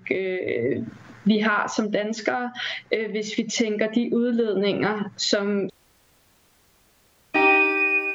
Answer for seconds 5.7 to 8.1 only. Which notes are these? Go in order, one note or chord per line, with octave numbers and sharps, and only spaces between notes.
D#4 G4 D#7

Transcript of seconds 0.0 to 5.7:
øh, vi har som danskere, øh, hvis vi tænker de udledninger, som,